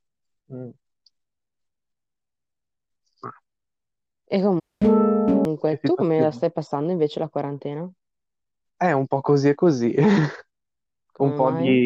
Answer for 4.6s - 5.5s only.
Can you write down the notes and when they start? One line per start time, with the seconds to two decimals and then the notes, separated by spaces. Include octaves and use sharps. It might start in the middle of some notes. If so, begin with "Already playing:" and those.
4.82 G#3 A#3 A4
5.28 G3 C#4